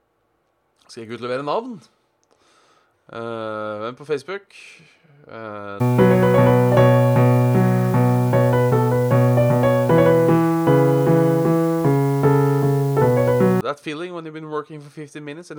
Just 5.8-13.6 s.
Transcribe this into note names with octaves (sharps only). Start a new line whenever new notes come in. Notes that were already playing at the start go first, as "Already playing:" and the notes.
Already playing: B2
F#3 B4
C#5
B4
B2 C#5
B4
D5
B2 C#5
B2
F#3
B2
B2 C#5
B4
B2 A4
B4
B2 C#5
D5
B2
C#5
E3 B4
C#5
B4
E3
C#3 B4
E3
E3
C#3
C#3 A4
C#3
A4
B2 B4
C#5
B4
F#3